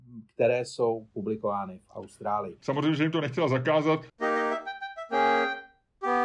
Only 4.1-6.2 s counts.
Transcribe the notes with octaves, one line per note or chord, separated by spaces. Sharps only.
A#3 D#4 G4 D#5
D#5
E5
G5
G5
E5
A#3 C#4 G#4 G5
B3 G4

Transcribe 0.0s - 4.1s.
které jsou publikovány v Austrálii. Samozřejmě, že jim to nechtěla zakázat.